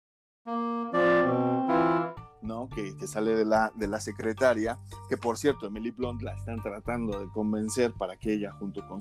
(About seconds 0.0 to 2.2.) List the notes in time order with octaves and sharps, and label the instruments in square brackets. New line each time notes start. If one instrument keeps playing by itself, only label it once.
[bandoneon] A#3
[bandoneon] F3 D5 [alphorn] C4
[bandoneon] B2
E3 E4 F4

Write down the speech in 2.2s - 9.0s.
¿no? Que, que, sale de la, de la secretaria, que por cierto, Emily Blunt la están tratando de convencer para que ella junto con